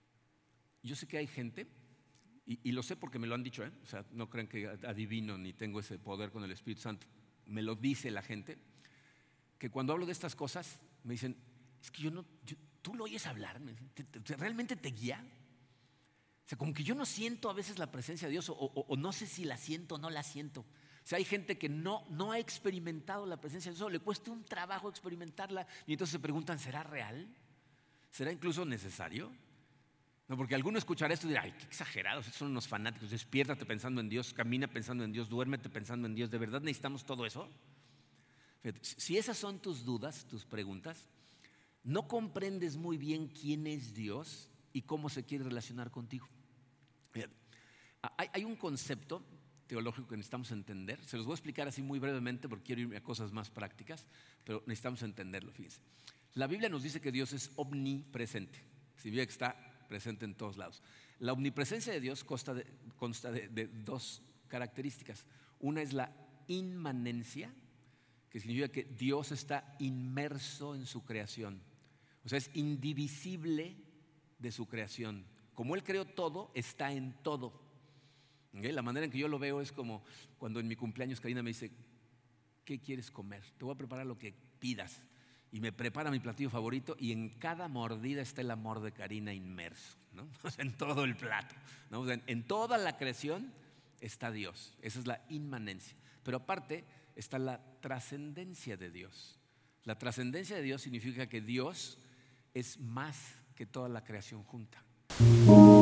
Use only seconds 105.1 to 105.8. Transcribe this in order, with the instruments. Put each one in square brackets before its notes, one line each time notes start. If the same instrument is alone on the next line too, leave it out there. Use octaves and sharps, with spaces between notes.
[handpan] A#2
G#3 D#4 G#4